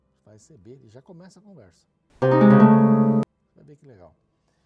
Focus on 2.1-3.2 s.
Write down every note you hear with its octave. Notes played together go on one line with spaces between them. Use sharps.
C3
D#4
G#3
C#3
A3